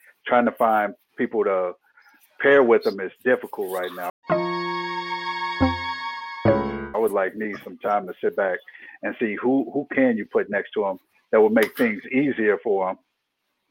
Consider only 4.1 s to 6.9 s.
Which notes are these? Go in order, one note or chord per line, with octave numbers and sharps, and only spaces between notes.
F3 F4 D#5 A#5 C#6 G#6
F2 C4
C#2 A2 A3 C#5 B5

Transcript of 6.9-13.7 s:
I would like need some time to sit back and see who who can you put next to them that would make things easier for them.